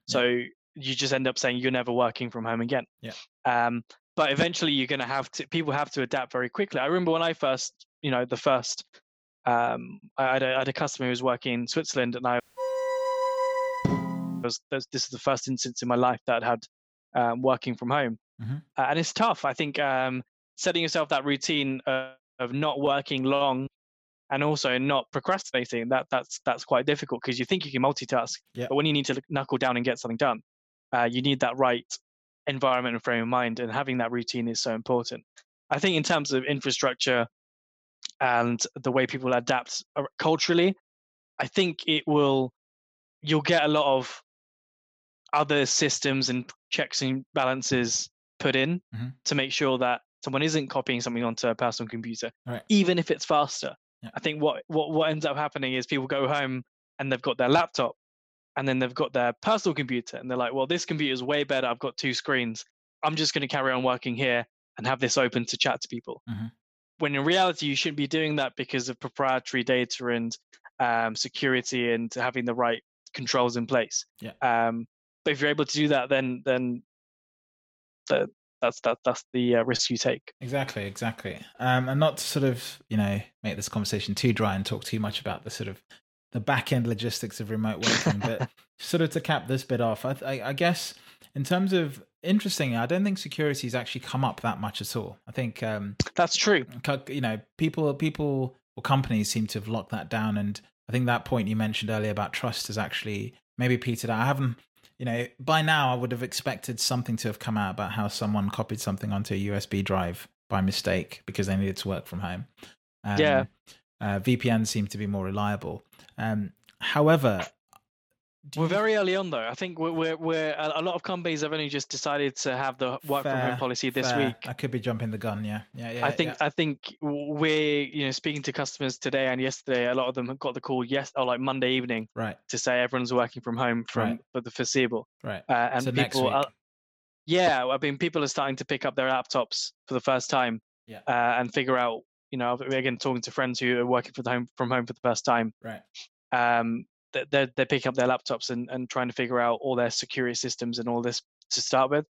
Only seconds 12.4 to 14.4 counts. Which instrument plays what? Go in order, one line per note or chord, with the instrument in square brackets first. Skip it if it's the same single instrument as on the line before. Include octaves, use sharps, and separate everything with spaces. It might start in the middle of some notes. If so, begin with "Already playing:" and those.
[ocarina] C5 [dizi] B5
[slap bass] C3 F3 G#3